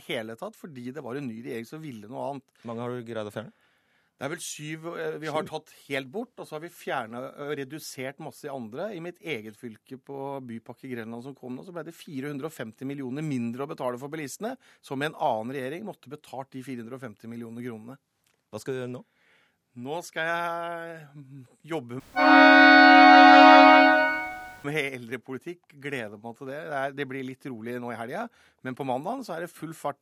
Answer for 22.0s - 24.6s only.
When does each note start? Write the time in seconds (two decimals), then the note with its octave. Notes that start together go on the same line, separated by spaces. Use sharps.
22.17 C#4 D#4 F#5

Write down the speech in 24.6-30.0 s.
med eldrepolitikk. Gleder meg til det. Det, er, det blir litt rolig nå i helga. Men på mandag så er det full fart